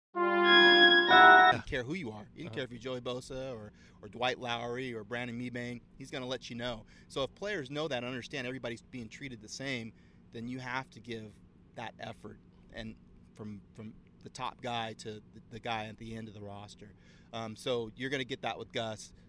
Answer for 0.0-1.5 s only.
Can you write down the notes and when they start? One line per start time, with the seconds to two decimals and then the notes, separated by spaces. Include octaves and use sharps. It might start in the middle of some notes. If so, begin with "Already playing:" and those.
0.16 G3 F4
0.47 G#6
1.08 E4 G4 A#4 E5 F#5 B5 A#6